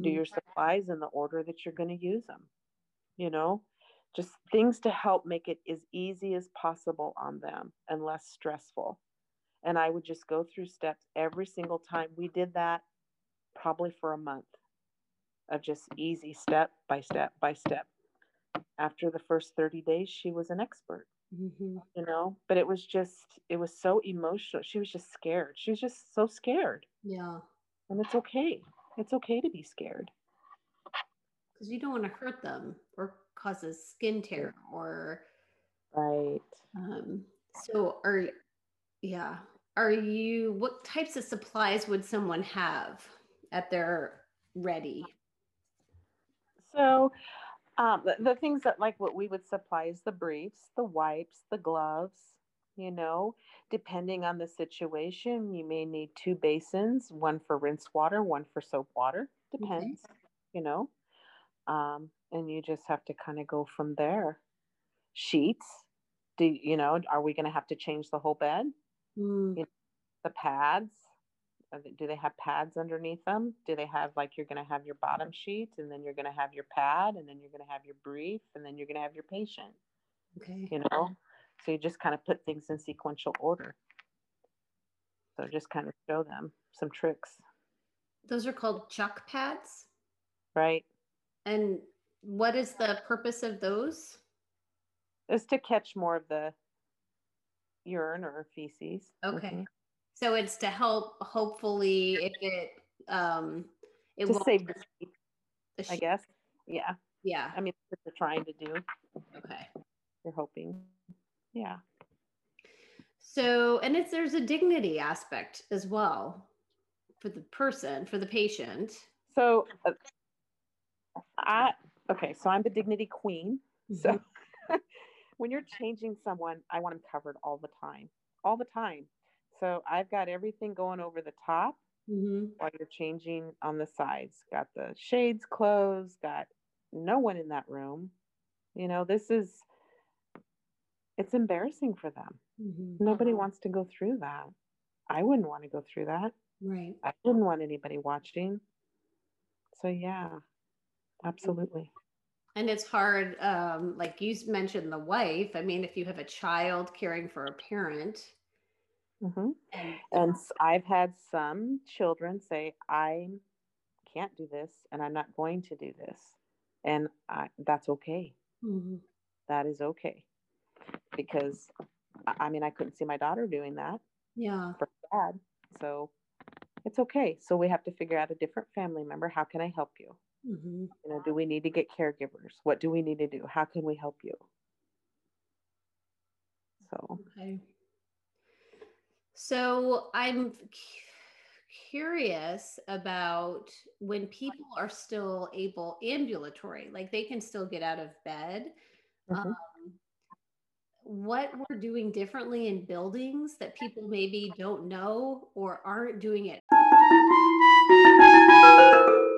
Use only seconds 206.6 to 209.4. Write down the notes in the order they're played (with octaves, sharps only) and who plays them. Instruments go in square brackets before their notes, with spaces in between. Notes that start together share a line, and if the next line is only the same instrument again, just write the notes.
[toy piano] D#4 [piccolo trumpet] G#5
[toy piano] D#4
[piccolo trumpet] A#5
[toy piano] E4
[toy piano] F4 [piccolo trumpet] C6
[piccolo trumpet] B5
[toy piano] F#4 [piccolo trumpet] A#5
[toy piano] E4
[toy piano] D#4 [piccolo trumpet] G#5
[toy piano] E4
[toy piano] F4 [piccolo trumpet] G#5
[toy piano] B4
C5
A#4
A4